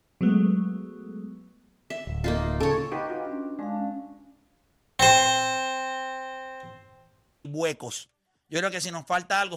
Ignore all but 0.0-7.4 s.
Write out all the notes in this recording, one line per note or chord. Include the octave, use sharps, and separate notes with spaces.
F#3 G#3 A3 B3
E5
D1
A#3 D#4 F4
C#3 A4 C#5
D#4 G4 B4
F4 F#4
C#4 D4
G#3 D4 F5
C#4
C4 C5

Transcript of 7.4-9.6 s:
huecos. Yo creo que si nos falta algo